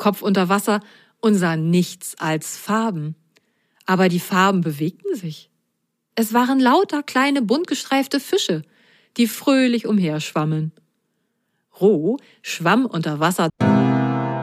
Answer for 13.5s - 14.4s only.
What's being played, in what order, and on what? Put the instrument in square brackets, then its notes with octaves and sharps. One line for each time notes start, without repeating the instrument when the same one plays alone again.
[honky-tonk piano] C3 [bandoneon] E3 A#3 B3 [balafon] G#3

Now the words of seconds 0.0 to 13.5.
Kopf unter Wasser und sah nichts als Farben. Aber die Farben bewegten sich. Es waren lauter kleine bunt gestreifte Fische, die fröhlich umherschwammen. Roh schwamm unter Wasser